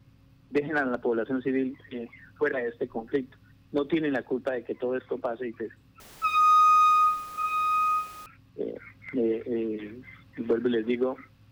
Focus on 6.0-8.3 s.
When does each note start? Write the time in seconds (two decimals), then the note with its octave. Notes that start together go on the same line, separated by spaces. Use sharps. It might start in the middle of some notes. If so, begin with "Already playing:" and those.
6.24 D#6
7.38 D#6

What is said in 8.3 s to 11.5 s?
eh, eh, eh vuelvo y les digo,